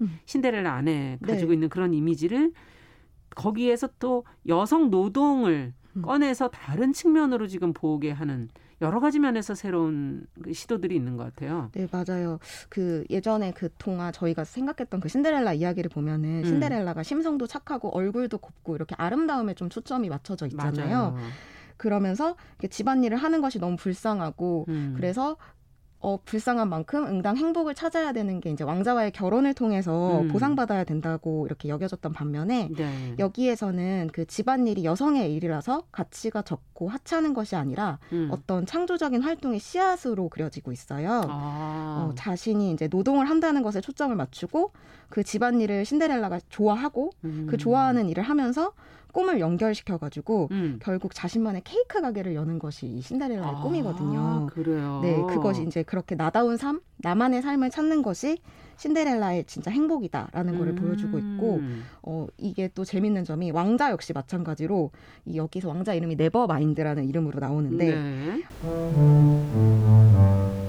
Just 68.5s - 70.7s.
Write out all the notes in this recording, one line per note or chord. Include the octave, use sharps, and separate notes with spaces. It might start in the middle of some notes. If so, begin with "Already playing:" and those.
E3
D3
A2
A2
G2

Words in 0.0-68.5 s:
음. 신데렐라 안에 가지고 네. 있는 그런 이미지를 거기에서 또 여성 노동을 음. 꺼내서 다른 측면으로 지금 보게 하는 여러 가지 면에서 새로운 그 시도들이 있는 것 같아요. 네, 맞아요. 그 예전에 그 동화 저희가 생각했던 그 신데렐라 이야기를 보면은 음. 신데렐라가 심성도 착하고 얼굴도 곱고 이렇게 아름다움에 좀 초점이 맞춰져 있잖아요. 맞아요. 그러면서 집안일을 하는 것이 너무 불쌍하고 음. 그래서 어, 불쌍한 만큼 응당 행복을 찾아야 되는 게 이제 왕자와의 결혼을 통해서 음. 보상받아야 된다고 이렇게 여겨졌던 반면에 네. 여기에서는 그 집안일이 여성의 일이라서 가치가 적고 하찮은 것이 아니라 음. 어떤 창조적인 활동의 씨앗으로 그려지고 있어요. 아. 어, 자신이 이제 노동을 한다는 것에 초점을 맞추고 그 집안일을 신데렐라가 좋아하고 음. 그 좋아하는 일을 하면서 꿈을 연결시켜가지고 음. 결국 자신만의 케이크 가게를 여는 것이 이 신데렐라의 아, 꿈이거든요. 그래요. 네, 그것이 이제 그렇게 나다운 삶, 나만의 삶을 찾는 것이 신데렐라의 진짜 행복이다라는 음. 거를 보여주고 있고, 어 이게 또 재밌는 점이 왕자 역시 마찬가지로 이 여기서 왕자 이름이 네버 마인드라는 이름으로 나오는데, 네.